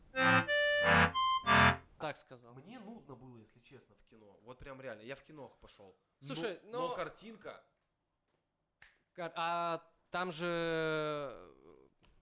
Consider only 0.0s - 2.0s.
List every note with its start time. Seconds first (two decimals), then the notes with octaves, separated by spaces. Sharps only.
0.15 A2 F3 C4 C5
0.48 D5
0.81 F2 E3 G3 A#3
1.14 C6
1.46 F2 C3 G3 A#3 D6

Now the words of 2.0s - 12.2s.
так сказал. Мне нудно было, если честно, в кино. Вот прям реально. Я в кино пошел. Слушай, но, но но- картинка. Кар- А там же э,